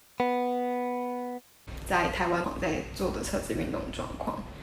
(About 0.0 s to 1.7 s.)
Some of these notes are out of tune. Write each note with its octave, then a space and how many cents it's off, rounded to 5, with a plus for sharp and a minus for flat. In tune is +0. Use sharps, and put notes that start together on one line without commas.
B3 +0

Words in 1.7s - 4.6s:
在台湾在做的测试运动状况，